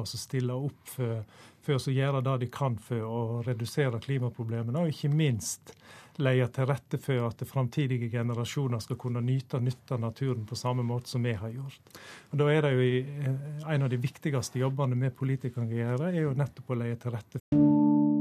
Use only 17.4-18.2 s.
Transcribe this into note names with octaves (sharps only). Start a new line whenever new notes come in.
D3 A3 D4